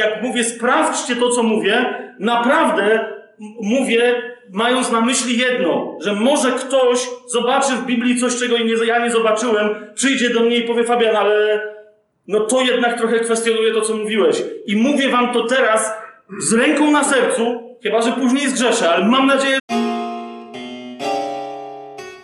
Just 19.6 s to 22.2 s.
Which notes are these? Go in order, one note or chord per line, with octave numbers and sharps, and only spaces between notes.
A#3 F4 F#4 G#4 A4
B2
C#3 C#4 D4 E4 G4
F#4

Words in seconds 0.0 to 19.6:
jak mówię, sprawdźcie to, co mówię, naprawdę mówię, mając na myśli jedno, że może ktoś zobaczy w Biblii coś, czego ja nie zobaczyłem, przyjdzie do mnie i powie, Fabian, ale no to jednak trochę kwestionuje to, co mówiłeś. I mówię wam to teraz z ręką na sercu, chyba że później zgrzeszę, ale mam nadzieję,